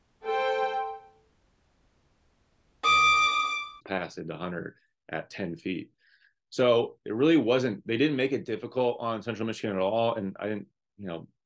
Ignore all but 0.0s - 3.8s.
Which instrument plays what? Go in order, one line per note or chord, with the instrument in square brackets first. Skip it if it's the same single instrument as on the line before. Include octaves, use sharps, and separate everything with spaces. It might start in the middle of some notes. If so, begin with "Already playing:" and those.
[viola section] A4 C5 G5
[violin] D6 [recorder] D#6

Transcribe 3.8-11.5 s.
pass into Hunter at 10 feet. So it really wasn't, they didn't make it difficult on Central Michigan at all. And I didn't, you know,